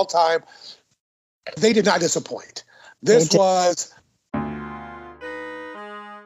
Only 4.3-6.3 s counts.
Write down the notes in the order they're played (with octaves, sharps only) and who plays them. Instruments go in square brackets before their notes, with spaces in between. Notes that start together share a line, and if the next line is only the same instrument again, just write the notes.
[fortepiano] D2 [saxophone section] B2 F4
[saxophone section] D#4 B4
G#3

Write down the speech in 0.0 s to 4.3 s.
time. They did not disappoint. This was